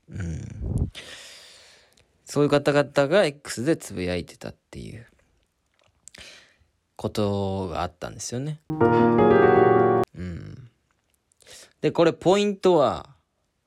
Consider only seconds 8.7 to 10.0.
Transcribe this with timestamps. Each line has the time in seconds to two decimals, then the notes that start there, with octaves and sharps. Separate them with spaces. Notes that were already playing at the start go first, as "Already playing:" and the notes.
Already playing: D#3
8.81 A#2 A#4
8.99 A#3
9.18 F#3 G#4
9.30 G4
9.37 A#2
9.43 F#4
9.54 A#2 G4
9.75 A#3